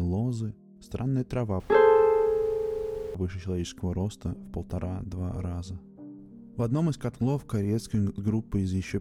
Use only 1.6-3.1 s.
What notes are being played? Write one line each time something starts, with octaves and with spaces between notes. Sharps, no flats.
G#4 A4 C5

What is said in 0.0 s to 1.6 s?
лозы, странная трава